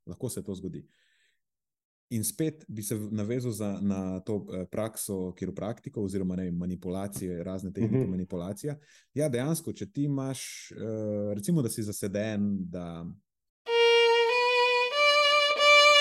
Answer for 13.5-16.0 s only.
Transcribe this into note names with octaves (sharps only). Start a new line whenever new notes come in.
A#4
B4
D5
D5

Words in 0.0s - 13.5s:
Lahko se to zgodi. In spet bi se navezal za, na to eh, prakso kiropraktikov, oziroma ne, manipulacije, razne tehnike uh mhm. -huh. manipulacije. Ja, dejansko, če ti imaš, eh, recimo, da si zaseden, da